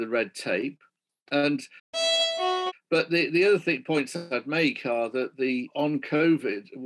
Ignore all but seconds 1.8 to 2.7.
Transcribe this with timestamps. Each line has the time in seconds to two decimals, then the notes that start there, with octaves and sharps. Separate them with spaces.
1.95 E5
2.39 F#4